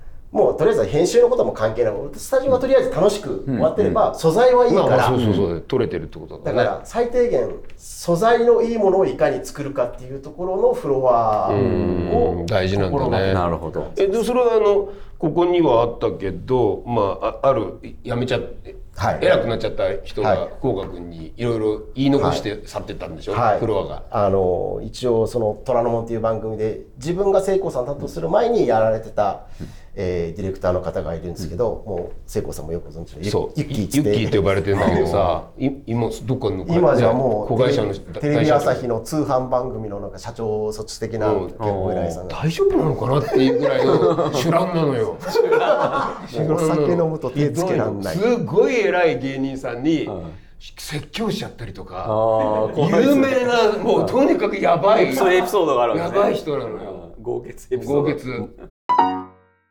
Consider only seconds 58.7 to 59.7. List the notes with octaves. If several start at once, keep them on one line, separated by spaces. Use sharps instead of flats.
B5
F#2 F#5 A#5